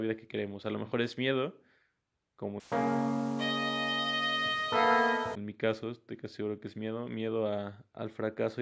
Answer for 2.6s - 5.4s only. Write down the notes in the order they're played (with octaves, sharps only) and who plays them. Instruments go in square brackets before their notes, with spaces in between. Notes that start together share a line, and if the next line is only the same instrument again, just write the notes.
[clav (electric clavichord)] C#3 A#3
[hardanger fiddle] D#5
[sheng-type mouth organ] A#3 B3 B4 [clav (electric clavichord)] A4 E5 F5